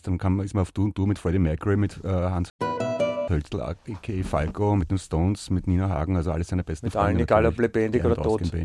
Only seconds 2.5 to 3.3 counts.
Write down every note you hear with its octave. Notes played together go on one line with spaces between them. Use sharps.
E2 B4
B2 E5
E2 D5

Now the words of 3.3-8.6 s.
Hölzl, a.k.a. Falco, mit den Stones, mit Nina Hagen, also alles seine besten Mit allen, Freunde egal ob lebendig oder tot.